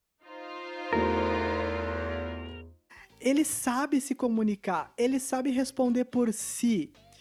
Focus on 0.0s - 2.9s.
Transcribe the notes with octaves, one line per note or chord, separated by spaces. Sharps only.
D#4 F4 C5
E2 A3 E4 F#4 A#4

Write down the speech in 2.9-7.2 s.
ele sabe se comunicar, ele sabe responder por si.